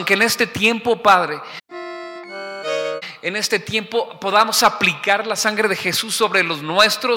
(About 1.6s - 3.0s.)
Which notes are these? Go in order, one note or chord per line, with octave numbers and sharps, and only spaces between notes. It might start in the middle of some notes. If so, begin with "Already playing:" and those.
F4 E5
G3 F#6 C#7
D#3 C#5 D#5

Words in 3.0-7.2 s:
en este tiempo podamos aplicar la sangre de Jesús sobre los nuestros